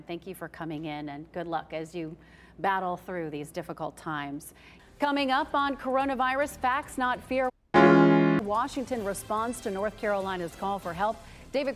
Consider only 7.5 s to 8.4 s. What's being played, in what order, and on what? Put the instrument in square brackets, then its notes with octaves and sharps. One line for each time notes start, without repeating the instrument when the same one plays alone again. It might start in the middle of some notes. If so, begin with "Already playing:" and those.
[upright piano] E3 G#3 C#4 F4